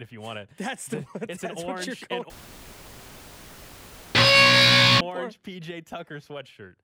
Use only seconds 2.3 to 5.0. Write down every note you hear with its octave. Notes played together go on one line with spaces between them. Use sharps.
B1 C#5